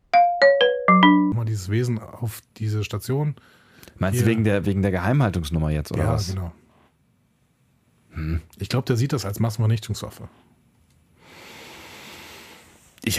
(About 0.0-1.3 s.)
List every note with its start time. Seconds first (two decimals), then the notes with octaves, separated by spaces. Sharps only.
0.14 F5
0.42 C#5
0.61 B4
0.88 F#3
1.03 D4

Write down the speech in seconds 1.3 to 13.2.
mal dieses Wesen auf diese Station. Meinst du wegen der, wegen der Geheimhaltungsnummer jetzt, oder ja, was? Ja, genau. Hm. Ich glaube, der sieht das als Massenvernichtungswaffe. Ich